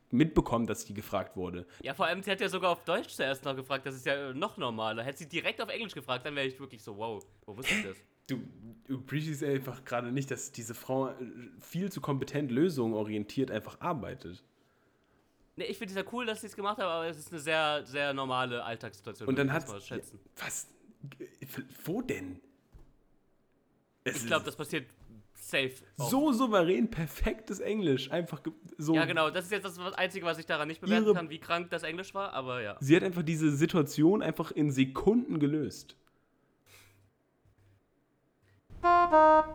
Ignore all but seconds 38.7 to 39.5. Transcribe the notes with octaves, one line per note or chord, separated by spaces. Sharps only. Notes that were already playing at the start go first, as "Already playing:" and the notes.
F4
D#4